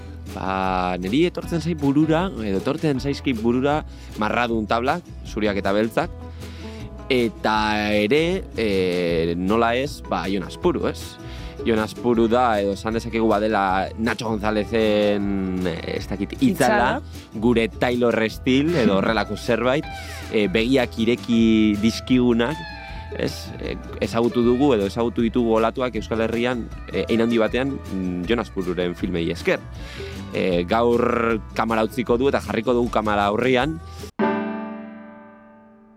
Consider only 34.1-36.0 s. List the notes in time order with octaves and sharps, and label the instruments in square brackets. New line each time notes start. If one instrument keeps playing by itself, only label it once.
[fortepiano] A2 G3 D4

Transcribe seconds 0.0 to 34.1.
Ba, niri etortzen zait burura, edo etortzen zaizkit burura, marradun tablak, zuriak eta beltzak, eta ere, e, nola ez, ba, Jonas Puru, ez? Jonas Puru da, edo esan dezakegu badela Nacho Gonzálezen, eh, ez dakit, itzala, gure Taylor Stil, edo horrelako zerbait, e, begiak ireki dizkigunak, ez, e, ezagutu dugu edo ezagutu ditugu olatuak Euskal Herrian e, ein handi batean mm, Jonas Pururen filmei esker. E, gaur kamera utziko du eta jarriko dugu kamera aurrian,